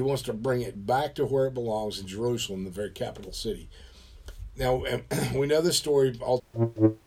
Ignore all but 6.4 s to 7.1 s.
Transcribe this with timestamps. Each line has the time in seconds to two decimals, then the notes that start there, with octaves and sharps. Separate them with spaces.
6.56 A#2
6.79 A2